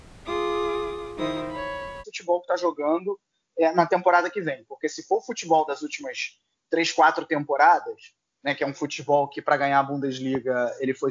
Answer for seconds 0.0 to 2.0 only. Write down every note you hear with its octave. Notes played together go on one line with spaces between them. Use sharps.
F4 G#4 D6 D#6
D#3 D#4 E4 C5 D#6
C#5 B5